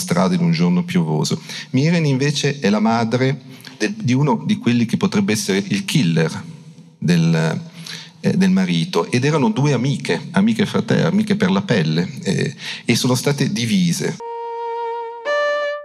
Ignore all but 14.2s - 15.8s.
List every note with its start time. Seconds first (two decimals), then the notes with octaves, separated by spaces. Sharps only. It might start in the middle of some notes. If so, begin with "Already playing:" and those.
Already playing: A#4
15.26 D5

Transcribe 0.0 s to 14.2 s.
strada in un giorno piovoso. Miren invece è la madre de, di uno di quelli che potrebbe essere il killer del, eh, del marito ed erano due amiche, amiche fratelli, amiche per la pelle eh, e sono state divise.